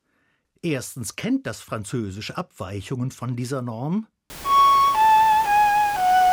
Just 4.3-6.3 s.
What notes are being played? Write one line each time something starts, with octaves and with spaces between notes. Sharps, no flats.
C#6
A5
G#5
F#5